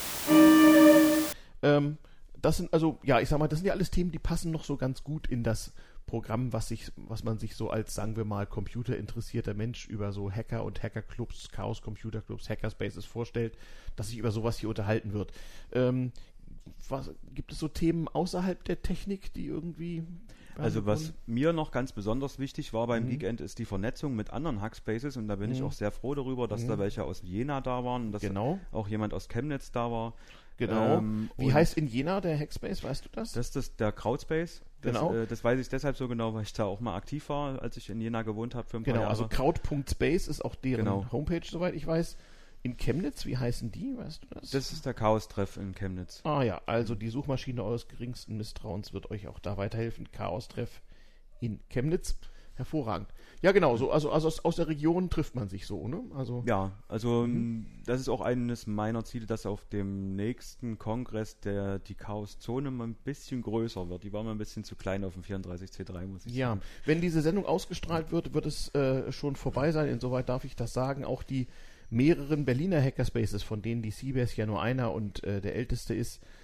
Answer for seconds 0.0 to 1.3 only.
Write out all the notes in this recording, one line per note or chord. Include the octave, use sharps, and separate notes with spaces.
D#4 D5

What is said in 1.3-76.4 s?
Ähm, das sind also, ja, ich sag mal, das sind ja alles Themen, die passen noch so ganz gut in das Programm, was sich, was man sich so als, sagen wir mal, computerinteressierter Mensch über so Hacker und Hackerclubs, Chaos Computer Clubs, Hackerspaces vorstellt, dass sich über sowas hier unterhalten wird. Ähm, was, gibt es so Themen außerhalb der Technik, die irgendwie. Also was mir noch ganz besonders wichtig war beim mhm. Weekend ist die Vernetzung mit anderen Hackspaces und da bin mhm. ich auch sehr froh darüber, dass mhm. da welche aus Jena da waren und dass genau. auch jemand aus Chemnitz da war. Genau. Ähm, Wie heißt in Jena der Hackspace, weißt du das? Das ist das, der Crowdspace. Das, genau. Äh, das weiß ich deshalb so genau, weil ich da auch mal aktiv war, als ich in Jena gewohnt habe für ein paar genau, also Jahre. Genau, also Crowd.space ist auch deren genau. Homepage, soweit ich weiß. In Chemnitz, wie heißen die, weißt du das? Das ist der Chaos-Treff in Chemnitz. Ah ja, also die Suchmaschine eures geringsten Misstrauens wird euch auch da weiterhelfen. Chaos-Treff in Chemnitz. Hervorragend. Ja, genau, so, also, also aus, aus der Region trifft man sich so, ne? Also. Ja, also mhm. das ist auch eines meiner Ziele, dass auf dem nächsten Kongress der die Chaos-Zone mal ein bisschen größer wird. Die war mal ein bisschen zu klein auf dem 34C3, muss ich ja. sagen. Ja, wenn diese Sendung ausgestrahlt wird, wird es äh, schon vorbei sein. Insoweit darf ich das sagen. Auch die mehreren Berliner Hackerspaces, von denen die Seabass ja nur einer und äh, der älteste ist,